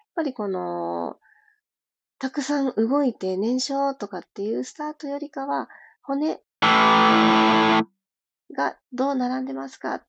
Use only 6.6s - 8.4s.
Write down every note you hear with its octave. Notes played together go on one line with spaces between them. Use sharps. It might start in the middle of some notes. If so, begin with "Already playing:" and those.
A2 E3